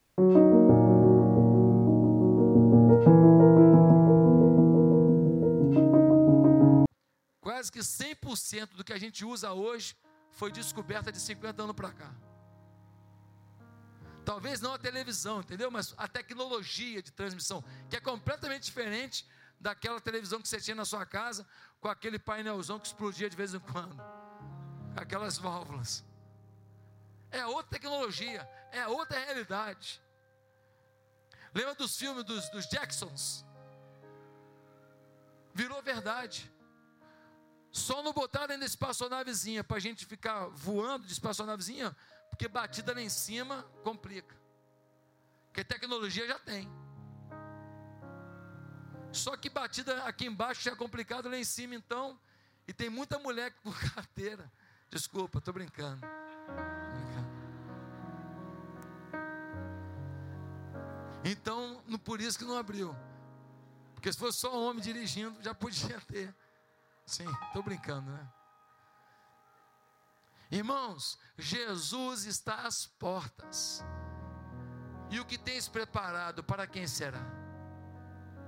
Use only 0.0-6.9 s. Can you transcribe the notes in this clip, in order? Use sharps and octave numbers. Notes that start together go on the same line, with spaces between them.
F#3
D#4
A#3
A#2
F#3
F#3
F#3
A#2
F#3
F#3
D#4
D#4
F#3
A#3
A#2
A#2
A#4
E3
E4
A#4
E4
E3
E3
A#4
B3
A#4
E3
A#4
A#4
E3
E3
A#4
C#3
D#4
D#4
D#4
C#3
D#4
C#3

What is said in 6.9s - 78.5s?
quase que 100% do que a gente usa hoje foi descoberta de 50 anos para cá. Talvez não a televisão, entendeu? Mas a tecnologia de transmissão, que é completamente diferente daquela televisão que você tinha na sua casa, com aquele painelzão que explodia de vez em quando, aquelas válvulas. É outra tecnologia, é outra realidade. Lembra dos filmes dos, dos Jacksons? Virou verdade. Só não botaram ainda espaçonavezinha para a gente ficar voando de espaçonavezinha, porque batida lá em cima complica. Porque tecnologia já tem. Só que batida aqui embaixo já é complicado lá em cima, então. E tem muita mulher com carteira. Desculpa, estou brincando. brincando. Então, por isso que não abriu. Porque se fosse só um homem dirigindo, já podia ter. Sim, estou brincando, né? Irmãos, Jesus está às portas. E o que tens preparado para quem será?